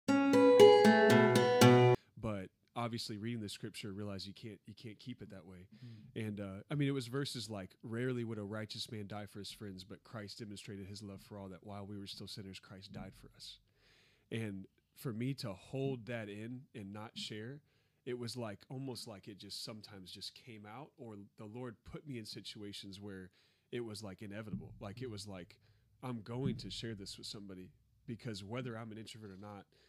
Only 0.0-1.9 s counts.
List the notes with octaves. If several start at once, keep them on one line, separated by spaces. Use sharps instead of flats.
C#4
B4
G#4
A3
B2
B3
B2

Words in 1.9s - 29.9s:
But obviously, reading the scripture, realize you can't you can't keep it that way. And uh, I mean, it was verses like, "Rarely would a righteous man die for his friends, but Christ demonstrated His love for all. That while we were still sinners, Christ died for us." and for me to hold that in and not share it was like almost like it just sometimes just came out or the lord put me in situations where it was like inevitable like it was like i'm going to share this with somebody because whether i'm an introvert or not